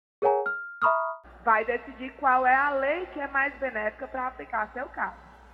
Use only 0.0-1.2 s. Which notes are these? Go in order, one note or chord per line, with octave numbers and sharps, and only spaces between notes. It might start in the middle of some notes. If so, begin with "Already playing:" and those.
G#4 A#4 C#5 F#5 G#5 A#5
F6
E5 A#5 B5 C#6 D#6 F6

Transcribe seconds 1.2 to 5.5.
Vai decidir qual é a lei que é mais benéfica para aplicar seu caso.